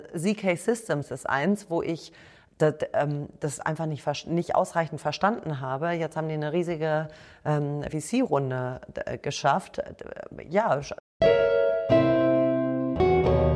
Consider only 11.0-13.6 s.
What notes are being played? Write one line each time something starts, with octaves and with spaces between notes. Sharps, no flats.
A#4 C#5 E5
C3 C4 E4 E5
E2 F#4
D#2 B2 A#4 C#5